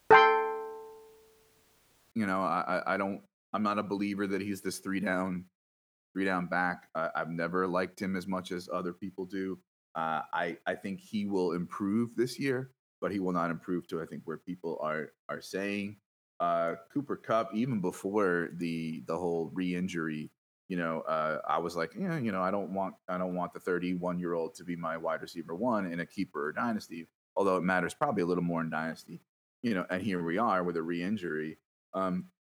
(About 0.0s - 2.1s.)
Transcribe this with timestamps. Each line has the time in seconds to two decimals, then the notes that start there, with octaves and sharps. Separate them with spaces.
0.11 A4 G5 C6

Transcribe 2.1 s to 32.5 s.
You know, I I- don't I'm not a believer that he's this three down three down back. I've never liked him as much as other people do. Uh, I I think he will improve this year, but he will not improve to I think where people are are saying. Uh, Cooper Kupp, even before the the whole re-injury, you know, uh, I was like, yeah, you know, I don't want I don't want the 31 year old to be my wide receiver one in a keeper or dynasty although it matters probably a little more in dynasty. You know, and here we are with a re-injury. Um,